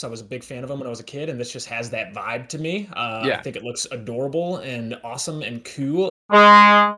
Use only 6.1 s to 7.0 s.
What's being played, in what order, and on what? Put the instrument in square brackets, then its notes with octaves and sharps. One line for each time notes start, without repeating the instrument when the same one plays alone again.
[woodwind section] G#3